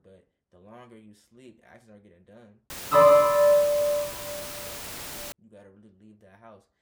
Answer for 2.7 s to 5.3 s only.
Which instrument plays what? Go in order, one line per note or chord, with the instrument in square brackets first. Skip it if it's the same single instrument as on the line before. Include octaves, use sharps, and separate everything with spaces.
[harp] D5 B5 C6 D#6 E6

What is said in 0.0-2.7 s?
But the longer you sleep, actions are getting done.